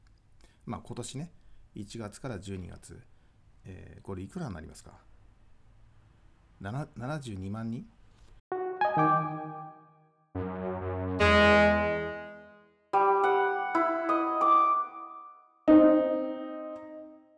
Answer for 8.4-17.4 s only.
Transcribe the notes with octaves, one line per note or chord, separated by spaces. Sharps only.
F#4
D#5 G#5
D#3 G5 D6
F#2
F#2
E2 G#3
G3
F#5
E4
D#5
D6
C4 D#4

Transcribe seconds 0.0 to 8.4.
まあ、今年ね、1月から12月、えーこれいくらになりますか ?72 万人